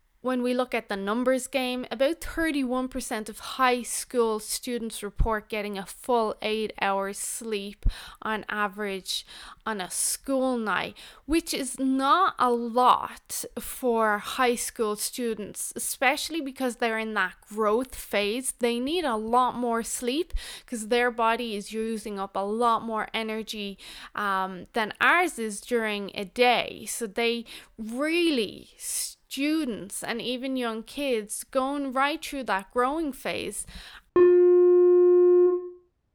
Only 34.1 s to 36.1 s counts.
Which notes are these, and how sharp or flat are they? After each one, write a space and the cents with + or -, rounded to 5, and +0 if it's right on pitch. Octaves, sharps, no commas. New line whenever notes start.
F4 +35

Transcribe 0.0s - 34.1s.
when we look at the numbers game, about 31% of high school students report getting a full eight hours sleep on average on a school night, which is not a lot for high school students, especially because they're in that growth phase. They need a lot more sleep because their body is using up a lot more energy um, than ours is during a day. So they really students and even young kids going right through that growing phase